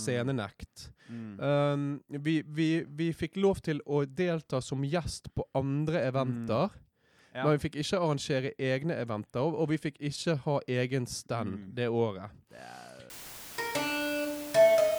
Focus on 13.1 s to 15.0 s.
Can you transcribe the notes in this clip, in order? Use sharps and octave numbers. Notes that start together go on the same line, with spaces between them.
A#4
D4
A3
D#5